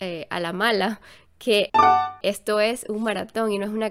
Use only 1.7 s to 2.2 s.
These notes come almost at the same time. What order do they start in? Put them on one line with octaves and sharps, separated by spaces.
A5 D6 F#5